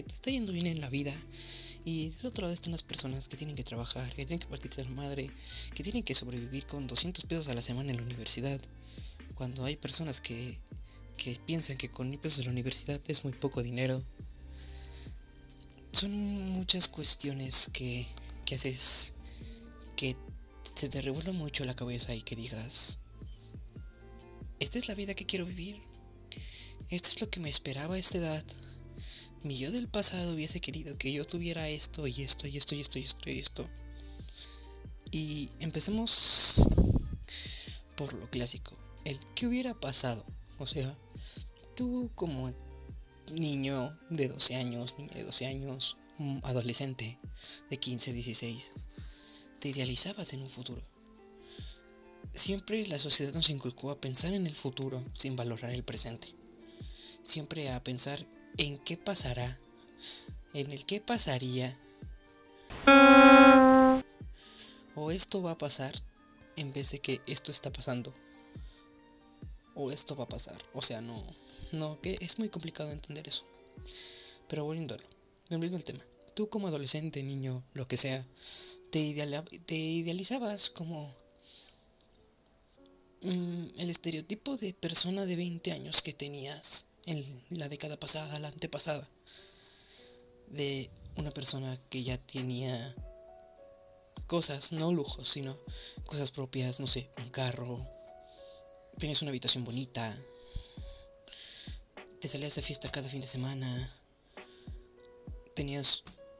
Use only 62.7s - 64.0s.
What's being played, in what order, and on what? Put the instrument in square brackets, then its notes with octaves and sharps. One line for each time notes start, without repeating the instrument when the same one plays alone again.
[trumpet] C4 [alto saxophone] C#4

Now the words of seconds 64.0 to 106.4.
o esto va a pasar en vez de que esto está pasando, o esto va a pasar. O sea, no, no, que es muy complicado entender eso. Pero volviendo, volviendo al tema. Tú como adolescente, niño, lo que sea, te idealizabas como Mm, el estereotipo de persona de 20 años que tenías en la década pasada, la antepasada, de una persona que ya tenía cosas, no lujos, sino cosas propias, no sé, un carro, tenías una habitación bonita, te salías de fiesta cada fin de semana, tenías